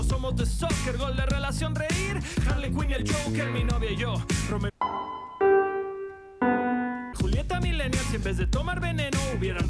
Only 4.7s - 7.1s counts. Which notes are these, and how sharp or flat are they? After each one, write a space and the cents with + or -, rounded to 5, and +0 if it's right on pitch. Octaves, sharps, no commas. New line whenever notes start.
B5 +35
G4 -15
B3 -5